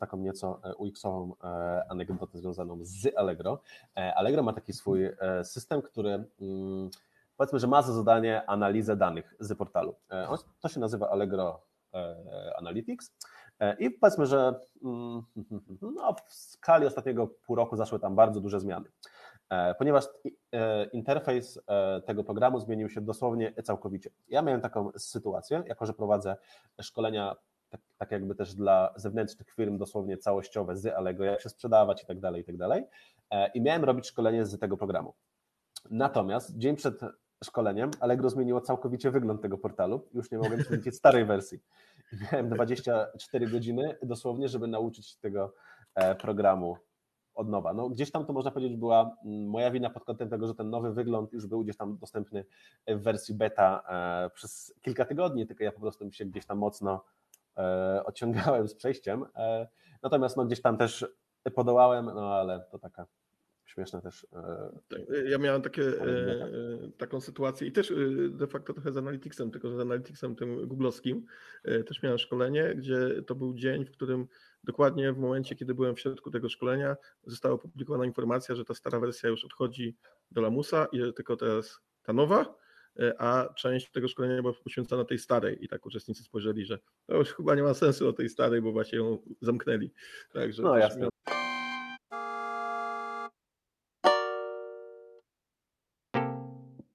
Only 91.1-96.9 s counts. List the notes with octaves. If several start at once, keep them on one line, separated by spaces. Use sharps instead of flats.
F3 B3 D5 G5 C6
A#3 G#4 F5
F#4 A#4 D5
C3 A#3 G4 A4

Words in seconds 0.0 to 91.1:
taką nieco UX-ową anegdotę związaną z Allegro. Allegro ma taki swój system, który mm, powiedzmy, że ma za zadanie analizę danych z portalu. To się nazywa Allegro Analytics. I powiedzmy, że mm, no, w skali ostatniego pół roku zaszły tam bardzo duże zmiany. E, ponieważ e, interfejs e, tego programu zmienił się dosłownie całkowicie. Ja miałem taką sytuację, jako że prowadzę szkolenia tak, tak jakby też dla zewnętrznych firm dosłownie całościowe z Allegro, jak się sprzedawać i tak dalej, i tak dalej. I miałem robić szkolenie z tego programu. Natomiast dzień przed szkoleniem Allegro zmieniło całkowicie wygląd tego portalu. Już nie mogłem widzieć starej wersji. Miałem 24 godziny dosłownie, żeby nauczyć się tego programu od nowa. No, gdzieś tam to można powiedzieć była mm, moja wina pod kątem tego, że ten nowy wygląd już był gdzieś tam dostępny w wersji beta e, przez kilka tygodni, tylko ja po prostu się gdzieś tam mocno e, ociągałem z przejściem. E, natomiast no, gdzieś tam też podołałem, no ale to taka śmieszne też. Tak, ja miałem takie, taką sytuację i też de facto trochę z Analyticsem, tylko że z Analyticsem tym googlowskim też miałem szkolenie, gdzie to był dzień, w którym dokładnie w momencie, kiedy byłem w środku tego szkolenia, została opublikowana informacja, że ta stara wersja już odchodzi do lamusa i tylko teraz ta nowa. A część tego szkolenia była poświęcona tej starej i tak uczestnicy spojrzeli, że to już chyba nie ma sensu o tej starej, bo właśnie ją zamknęli. Także no jasne,